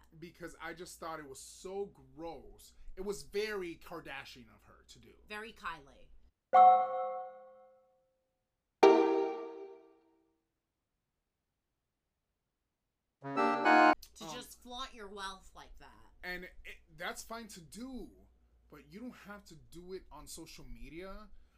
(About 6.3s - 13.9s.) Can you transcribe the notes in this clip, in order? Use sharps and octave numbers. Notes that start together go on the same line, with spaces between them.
C5 F#5 C#6 E6
E4 G4 A#4
C#3
A#3 D4 G4 E6
A#3 D#4 F4 F#5 G#5 F#6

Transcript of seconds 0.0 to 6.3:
because I just thought it was so gross. It was very Kardashian of her to do. Very Kylie.